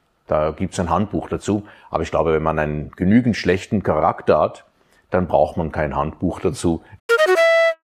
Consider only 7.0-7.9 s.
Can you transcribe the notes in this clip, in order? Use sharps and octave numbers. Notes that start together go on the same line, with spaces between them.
A#4
D#5
F#4
E5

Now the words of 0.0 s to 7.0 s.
da gibt's ein Handbuch dazu. Aber ich glaube, wenn man einen genügend schlechten Charakter hat, dann braucht man kein Handbuch dazu,